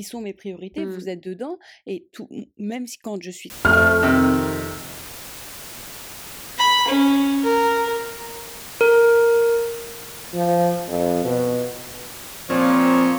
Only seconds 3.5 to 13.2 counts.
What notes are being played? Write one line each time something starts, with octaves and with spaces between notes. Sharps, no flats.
F2 A3 F6
C3 D#3
B5
C#4
A#4
A#4
F3
F2
B2
A#2 F3 C4 C#5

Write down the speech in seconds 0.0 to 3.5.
sont mes priorités. Mmh. Vous êtes dedans, et tout, même si quand je suis